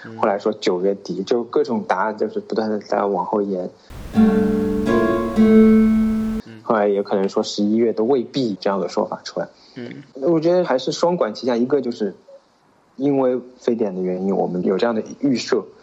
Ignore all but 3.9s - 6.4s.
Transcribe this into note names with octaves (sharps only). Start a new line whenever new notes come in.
G2 A3 F5
A#3 E4 F4 C#5
A3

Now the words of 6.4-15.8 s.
后来也可能说十一月都未必这样的说法出来。嗯我觉得还是双管齐下，一个就是因为非典的原因，我们有这样的预设；